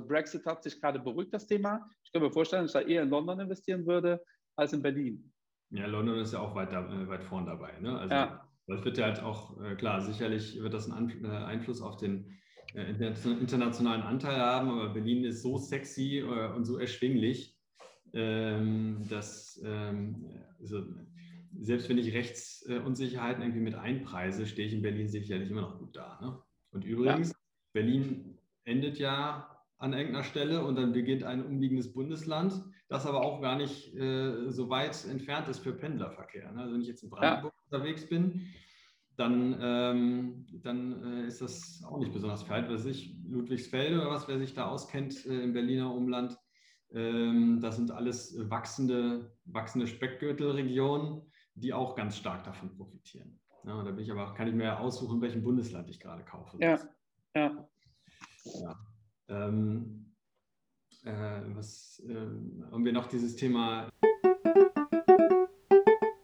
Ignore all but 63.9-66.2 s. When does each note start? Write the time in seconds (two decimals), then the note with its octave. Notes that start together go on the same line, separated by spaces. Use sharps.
64.03 A4
64.24 F#4
64.45 E4
64.55 G4
64.60 F#4
64.76 D4
64.92 E4
65.08 F#4
65.19 E4
65.30 F#4
65.71 G4
65.87 A4
66.02 A4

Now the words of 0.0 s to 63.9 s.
Brexit hat sich gerade beruhigt, das Thema. Ich kann mir vorstellen, dass ich da eher in London investieren würde als in Berlin. Ja, London ist ja auch weit, da, äh, weit vorn dabei. Ne? Also ja. das wird ja halt auch, äh, klar, sicherlich wird das einen Einfluss auf den internationalen Anteil haben, aber Berlin ist so sexy und so erschwinglich, ähm, dass ähm, also, selbst wenn ich Rechtsunsicherheiten irgendwie mit einpreise, stehe ich in Berlin sicherlich immer noch gut da. Ne? Und übrigens, ja. Berlin endet ja an irgendeiner Stelle und dann beginnt ein umliegendes Bundesland, das aber auch gar nicht äh, so weit entfernt ist für Pendlerverkehr. Ne? Also wenn ich jetzt in Brandenburg ja. unterwegs bin, dann, ähm, dann äh, ist das auch nicht besonders weit. Was ich, Ludwigsfelde oder was, wer sich da auskennt äh, im Berliner Umland, das sind alles wachsende, wachsende Speckgürtelregionen, die auch ganz stark davon profitieren. Ja, da bin ich aber, kann ich mir aussuchen, welchen Bundesland ich gerade kaufe. Ja, ja. ja. Ähm, äh, was ähm, haben wir noch dieses Thema